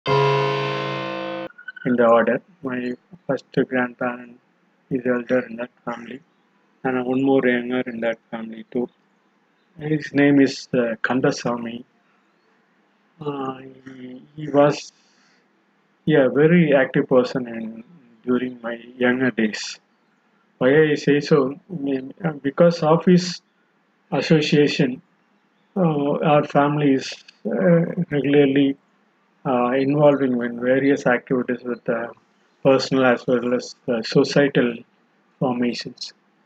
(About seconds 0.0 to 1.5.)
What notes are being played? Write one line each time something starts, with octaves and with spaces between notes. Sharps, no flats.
C#3 E4 C5